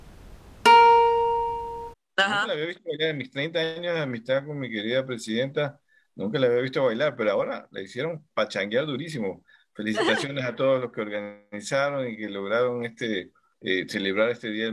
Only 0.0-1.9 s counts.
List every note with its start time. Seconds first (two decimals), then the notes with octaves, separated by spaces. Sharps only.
0.66 A#4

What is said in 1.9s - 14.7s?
Nunca la había visto bailar en mis 30 años de amistad con mi querida presidenta, nunca la había visto bailar, pero ahora la hicieron pachanguear durísimo. Felicitaciones a todos los que organizaron y que lograron este, eh, celebrar este Día del